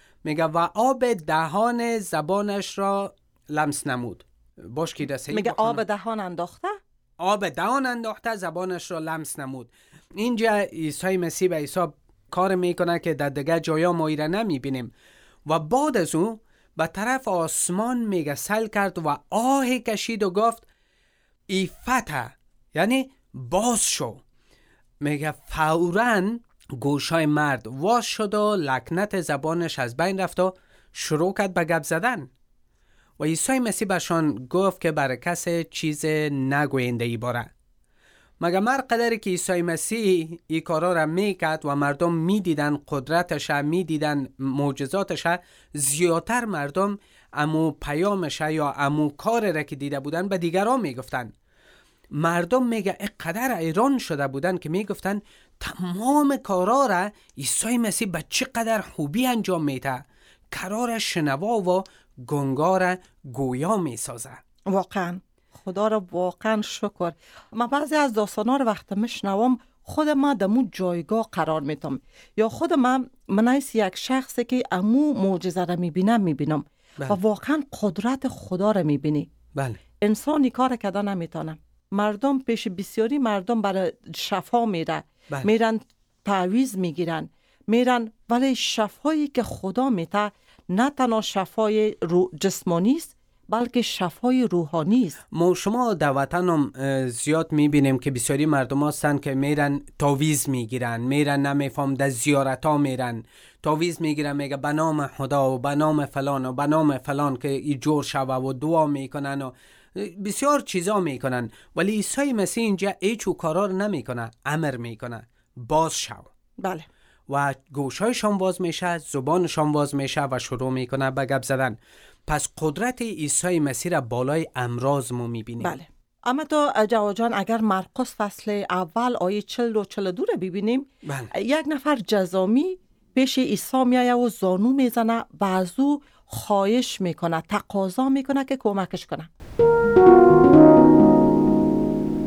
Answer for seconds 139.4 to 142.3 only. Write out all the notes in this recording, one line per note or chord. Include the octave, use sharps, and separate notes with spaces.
D#3 A#4
G#3
F#4
B3 F4
D#3
C#4
D#3 D#4
B3
G#3
B3
G#3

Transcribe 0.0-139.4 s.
میگه و آب دهان زبانش را لمس نمود. باش که دسته میگه آب دهان انداخته؟ آب دهان انداخته زبانش را لمس نمود. اینجا عیسی مسیح به عیسی کار می‌کنه که در دیگه جایا ما ایره نمی‌بینیم. و بعد از او به طرف آسمان میگه سل کرد و آه کشید و گفت ای فتح یعنی باز شو. میگه فورا گوشای مرد واش شد و لکنت زبانش از بین رفت و شروع کرد به گپ زدن. و عیسی مسیح بهشان گفت که برای کسی چیز نگوینده ای باره. مگه مر قدری که عیسی مسیح این کارا را می‌کرد و مردم می‌دیدن قدرتش می‌دیدن معجزاتش زیادتر مردم امو پیامش یا امو کار را که دیده بودن به دیگران می‌گفتن. مردم میگه اقدر ایران شده بودن که می‌گفتن تمام کارا را عیسی مسیح به چقدر خوبی انجام میده. کرار شنوا و گنگار گویا می‌سازه. واقعا. خدا را واقعا شکر. من بعضی از داستانا رو وقت میشنوم خود ما دمو جایگاه قرار میتم یا خود من من ایس یک شخصی که امو معجزه را می‌بینم می‌بینم. و واقعا قدرت خدا را می‌بینی. بله. انسانی کار کده نمی‌تونه. مردم پیش بسیاری مردم برای شفا میره. بله. میرن تعویز می‌گیرن. میرن ولی شفایی که خدا میته نه تنها شفای رو جسمانی است بلکه شفای روحانی است. ما شما در وطن هم اه، زیاد می‌بینیم که بسیاری مردم هستن که میرن تاویز می‌گیرن. میرن نمیفهم در زیارت ها میرن. تاویز می‌گیرن میگه به نام خدا و به نام فلان و به نام فلان که ای جور شوه و دعا می‌کنن و بسیار چیزا می‌کنن ولی عیسی مسیح اینجا هیچ و کارا رو نمی‌کنه امر می‌کنه. باز شو. بله. و گوشایشان باز میشه زبانشان باز میشه و شروع می‌کنه به گپ زدن. پس قدرت عیسی مسیح را بالای امراض ما می‌بینیم. بله. اما تو جواد جان اگر مرقس فصل اول آیه 40 و 42 رو ببینیم بله. یک نفر جزامی پیش عیسی میایه و زانو می‌زنه و از او خواهش می‌کنه تقاضا می‌کنه که کمکش کنه.